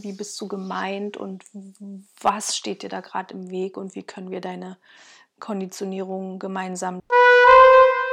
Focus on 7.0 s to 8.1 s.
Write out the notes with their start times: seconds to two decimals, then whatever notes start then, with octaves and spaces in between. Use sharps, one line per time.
7.12 B4
7.46 C5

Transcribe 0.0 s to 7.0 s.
wie bist du gemeint und was steht dir da gerade im Weg und wie können wir deine Konditionierung gemeinsam